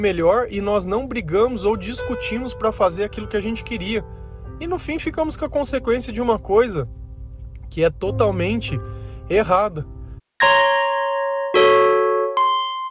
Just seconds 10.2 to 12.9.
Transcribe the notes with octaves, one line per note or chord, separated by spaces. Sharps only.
C#5 A#5 C6 G#6 A#6
F#4 A4 C#5
C6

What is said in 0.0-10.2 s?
melhor e nós não brigamos ou discutimos para fazer aquilo que a gente queria? E no fim ficamos com a consequência de uma coisa que é totalmente errada.